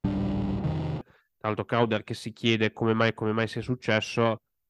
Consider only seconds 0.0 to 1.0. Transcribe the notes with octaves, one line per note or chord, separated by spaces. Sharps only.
D1 A#1 G3 D4
F2 C3 D#3